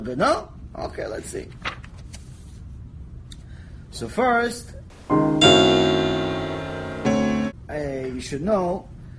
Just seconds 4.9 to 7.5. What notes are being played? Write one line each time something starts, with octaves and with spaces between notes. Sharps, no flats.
C#2 D#3 C6
F#2 D#3 A3 C4 E4 F#4 F5
D2 A3 C4 C#5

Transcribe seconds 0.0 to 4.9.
bit, no? Okay, let's see. So first,